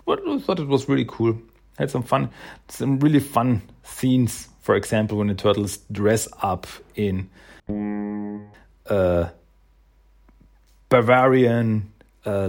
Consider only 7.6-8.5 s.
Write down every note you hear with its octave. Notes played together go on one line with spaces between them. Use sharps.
G#2